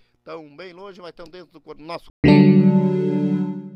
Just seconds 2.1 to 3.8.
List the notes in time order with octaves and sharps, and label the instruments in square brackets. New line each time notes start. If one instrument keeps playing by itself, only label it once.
[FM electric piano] D3 F#3 G3 D4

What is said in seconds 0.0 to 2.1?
estão bem longe, mas estão dentro do nosso